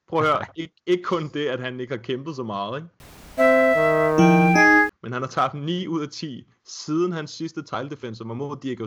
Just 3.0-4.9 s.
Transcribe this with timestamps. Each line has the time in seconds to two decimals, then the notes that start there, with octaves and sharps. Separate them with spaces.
3.38 C4 E5
3.75 D#3
4.18 F3 E4 G5
4.55 D#4 G#4